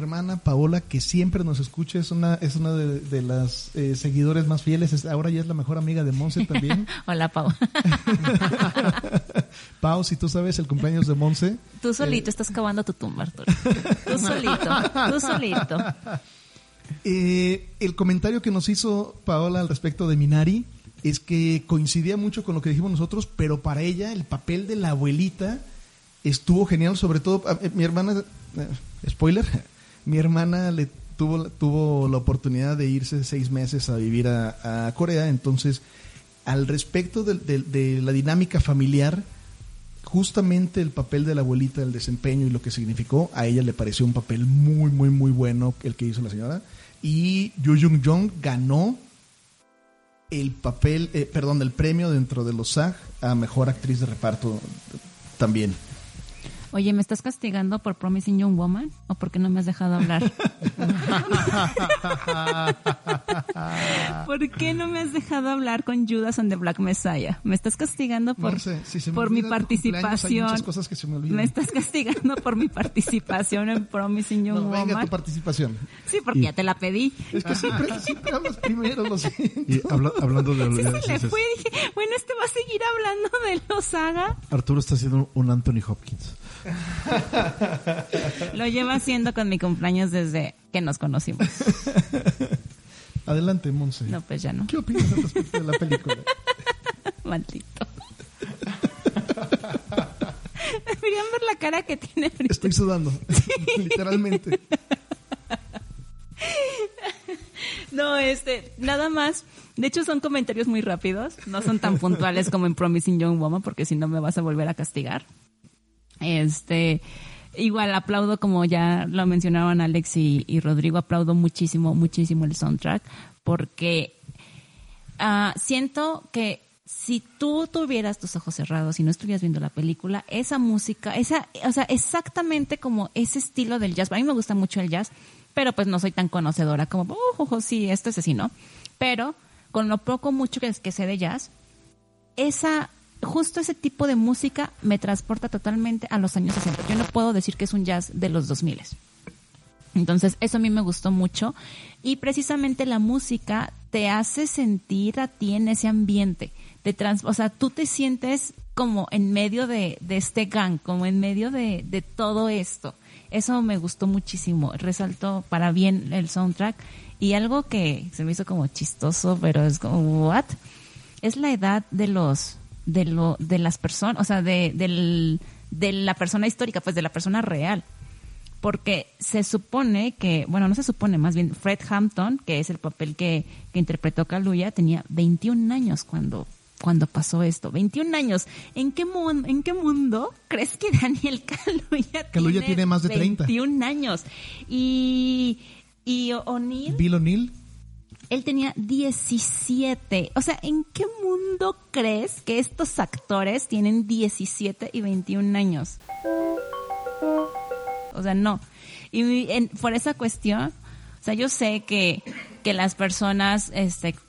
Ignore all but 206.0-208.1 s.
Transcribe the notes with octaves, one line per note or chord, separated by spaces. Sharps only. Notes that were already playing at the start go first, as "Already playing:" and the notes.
G5
E4 C#5
G4
B4
C#6
G5
B4
D#4 B4
C#6
G5
B4
G5